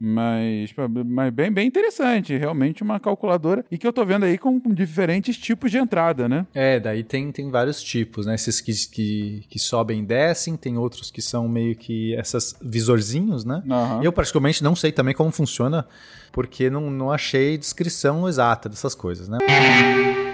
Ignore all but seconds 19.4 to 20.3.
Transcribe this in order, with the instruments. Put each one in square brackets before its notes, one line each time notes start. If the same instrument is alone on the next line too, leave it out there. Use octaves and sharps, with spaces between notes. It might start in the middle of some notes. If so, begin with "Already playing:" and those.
Already playing: [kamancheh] G4
[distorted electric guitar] C#3
C3
B2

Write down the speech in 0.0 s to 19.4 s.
Mas, mas bem, bem interessante. Realmente uma calculadora. E que eu tô vendo aí com diferentes tipos de entrada, né? É, daí tem, tem vários tipos, né? Esses que, que, que sobem e descem, tem outros que são meio que essas visorzinhos, né? Aham. Eu praticamente não sei também como funciona, porque não, não achei descrição exata dessas coisas, né?